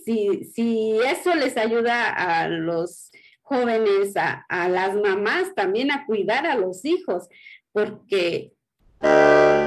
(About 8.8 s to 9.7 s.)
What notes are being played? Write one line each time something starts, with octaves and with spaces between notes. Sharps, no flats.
D2 G4 D#5 E5